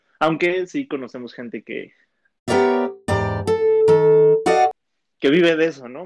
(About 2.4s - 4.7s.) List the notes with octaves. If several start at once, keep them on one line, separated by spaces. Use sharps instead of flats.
B3 G4 A#4 C#5 D5 E5
E2 G#2 G4 D5
A4
D#3 A4
F#4 A4 D5 D#5 F5 F#5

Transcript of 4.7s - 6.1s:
que vive de eso, ¿no?